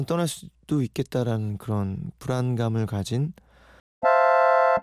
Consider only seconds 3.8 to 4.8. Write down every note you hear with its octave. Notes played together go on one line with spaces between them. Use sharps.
C5 E5 F5 A5